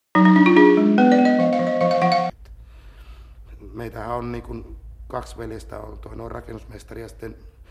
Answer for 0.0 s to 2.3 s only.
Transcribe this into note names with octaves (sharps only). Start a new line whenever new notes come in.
F#3 D#4
D#4
D4
F4
D4 G#4
G#3
B3 B4
D5
B3
D#5
F3 F5
F5
F3
D#5
F3 F5
F5
F3 F#5
F5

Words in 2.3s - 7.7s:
Että meitähän on niin kuin kaksi veljestä, on, toinen on rakennusmestari ja sitten